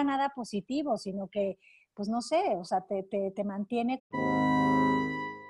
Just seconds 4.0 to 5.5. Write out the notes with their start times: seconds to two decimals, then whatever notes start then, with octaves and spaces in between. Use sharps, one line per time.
4.14 D#2 G#2 C4 B5